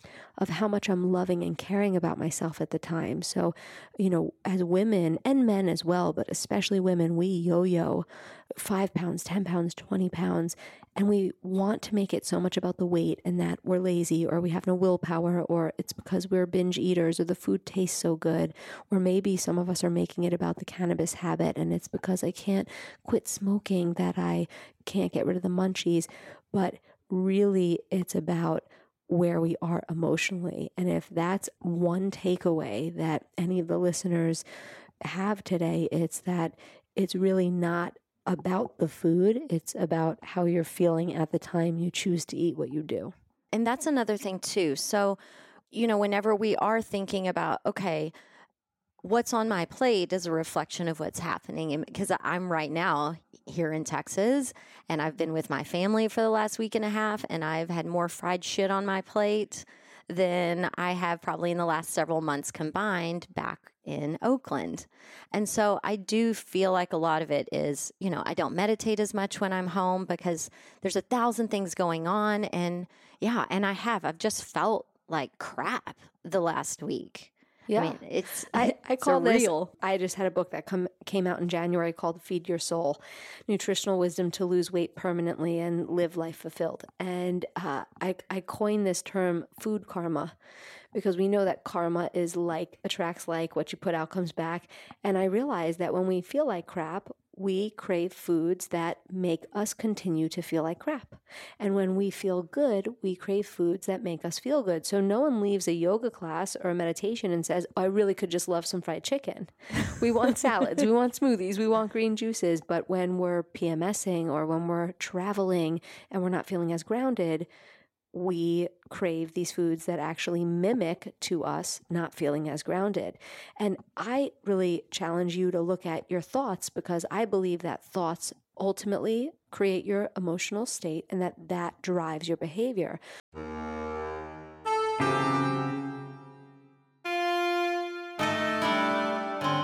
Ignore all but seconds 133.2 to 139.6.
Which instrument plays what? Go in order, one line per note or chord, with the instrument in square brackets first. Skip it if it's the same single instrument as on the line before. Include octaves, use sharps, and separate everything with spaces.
[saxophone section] D#2
A4
[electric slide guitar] C#3 C4 [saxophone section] E3 F#3 G4
[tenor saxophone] F4
[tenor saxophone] A3 [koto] D#4 A4 D#5
[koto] G3 D4 E4
[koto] D3 C4 [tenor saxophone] C#4